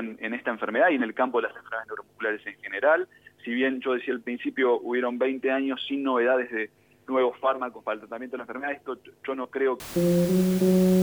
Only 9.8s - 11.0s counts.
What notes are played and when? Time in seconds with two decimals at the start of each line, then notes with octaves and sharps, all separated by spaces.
9.96 F3
10.29 F#3
10.61 F#3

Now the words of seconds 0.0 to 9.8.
en, en, esta enfermedad y en el campo de las enfermedades neuromusculares en general. Si bien yo decía al principio, hubieron 20 años sin novedades de nuevos fármacos para el tratamiento de la enfermedad, esto yo no creo